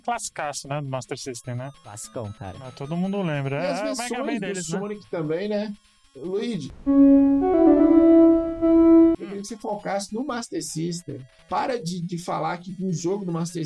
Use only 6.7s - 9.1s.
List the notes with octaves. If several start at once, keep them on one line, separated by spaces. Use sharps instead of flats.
C#4
F#4
E4
D4
E4
E4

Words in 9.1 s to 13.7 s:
eu queria que você focasse no Master System. Para de, de falar que um jogo do Master